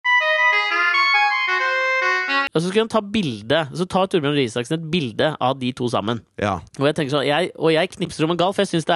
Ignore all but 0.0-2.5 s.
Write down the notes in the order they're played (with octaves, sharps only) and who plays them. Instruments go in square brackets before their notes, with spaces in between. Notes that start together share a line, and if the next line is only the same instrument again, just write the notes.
[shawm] B5
D#5
B5
G#4
F4
C#6
G#5
C6
F#4
C5
F#4
C#4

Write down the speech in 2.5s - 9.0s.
og så skulle han ta bilde. Så tar Torbjørn Røe Isaksen et bilde av de to sammen. Ja. Og jeg tenker sånn, jeg, og jeg knipser om en gal, for jeg syns det